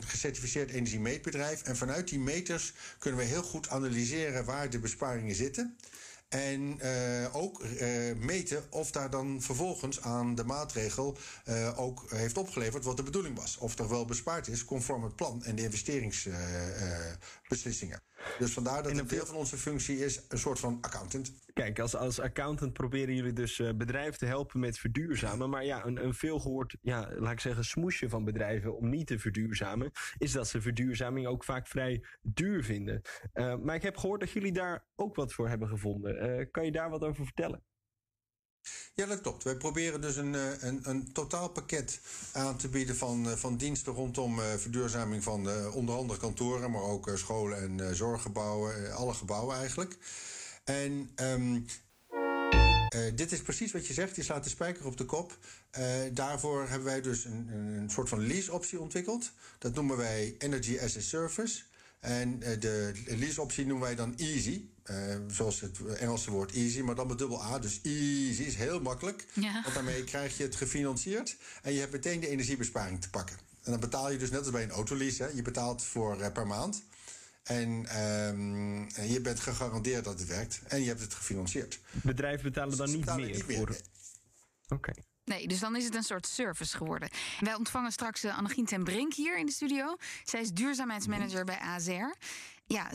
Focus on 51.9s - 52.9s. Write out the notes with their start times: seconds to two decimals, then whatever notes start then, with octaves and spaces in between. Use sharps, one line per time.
52.12 C#4 F4 A#4
52.53 A#1 A2 A5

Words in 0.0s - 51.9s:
gecertificeerd energiemeetbedrijf. En vanuit die meters kunnen we heel goed analyseren waar de besparingen zitten. En uh, ook uh, meten of daar dan vervolgens aan de maatregel uh, ook heeft opgeleverd wat de bedoeling was. Of er wel bespaard is conform het plan en de investeringsbeslissingen. dus vandaar dat een deel van onze functie is een soort van accountant. Kijk, als, als accountant proberen jullie dus bedrijven te helpen met verduurzamen. Maar ja, een, een veelgehoord, ja, laat ik zeggen, smoesje van bedrijven om niet te verduurzamen, is dat ze verduurzaming ook vaak vrij duur vinden. maar ik heb gehoord dat jullie daar ook wat voor hebben gevonden. Uh, kan je daar wat over vertellen? Ja, dat klopt. Wij proberen dus een, een, een totaalpakket aan te bieden van, van diensten rondom verduurzaming van onder andere kantoren, maar ook scholen en zorggebouwen, alle gebouwen eigenlijk. En um,